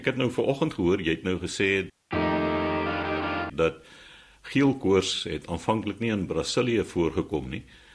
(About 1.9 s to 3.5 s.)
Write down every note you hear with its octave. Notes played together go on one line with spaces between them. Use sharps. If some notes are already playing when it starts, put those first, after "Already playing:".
F2 D#3 A3 D#4 G4
D4 F4
D#4 G4
D4 F4